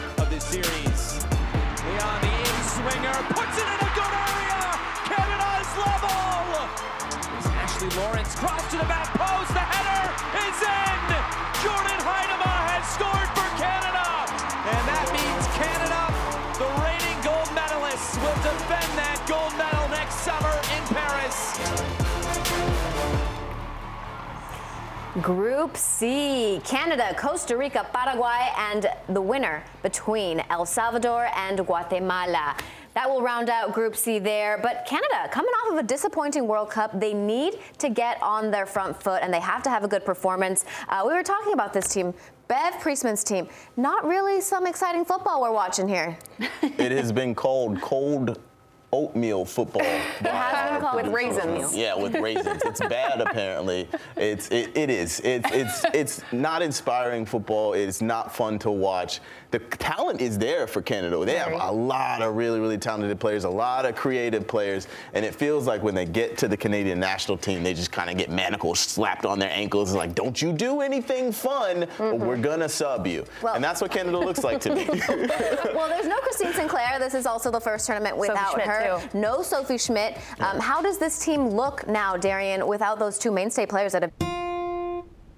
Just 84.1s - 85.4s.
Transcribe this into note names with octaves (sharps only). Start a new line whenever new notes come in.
F4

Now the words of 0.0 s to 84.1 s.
of the series. Leon, the in-swinger, puts it in a good area! Level! It's Ashley Lawrence cross to the back post, the header is in! Jordyn Huitema has scored for Canada! And that means Canada, the reigning gold medalists, will defend that gold medal next summer in Paris. Group C Canada, Costa Rica, Paraguay, and the winner between El Salvador and Guatemala. That will round out Group C there. But Canada, coming off of a disappointing World Cup, they need to get on their front foot and they have to have a good performance. Uh, we were talking about this team. Bev Priestman's team. Not really some exciting football we're watching here. it has been called cold oatmeal football. with raisins. Yeah, with raisins. It's bad apparently. It's it, it is. It's it's it's not inspiring football. It's not fun to watch. The talent is there for Canada. They have a lot of really really talented players, a lot of creative players, and it feels like when they get to the Canadian national team, they just kind of get manacles slapped on their ankles. It's like, don't you do anything fun, mm-hmm. we're gonna sub you. Well, and that's what Canada looks like to me. well, there's no Christine Sinclair. This is also the first tournament without her. Too. No Sophie Schmidt. Um, how does this team look now, Darian, without those two mainstay players that have